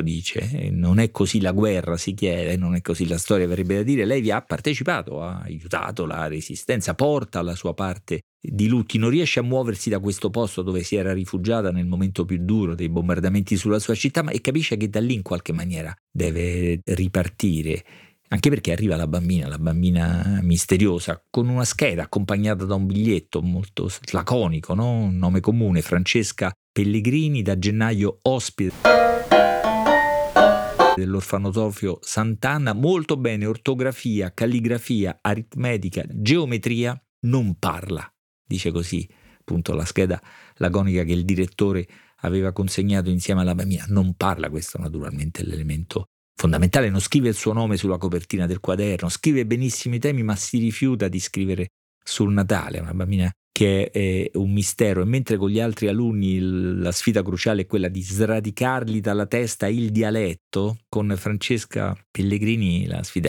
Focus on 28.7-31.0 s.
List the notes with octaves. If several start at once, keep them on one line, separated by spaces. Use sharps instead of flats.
A#3 B4 D#5 F5
G#3 F4 B4 G5
A3
D4 A#5
G#3 F4 D5 F#5
F#4 G4 A4 C5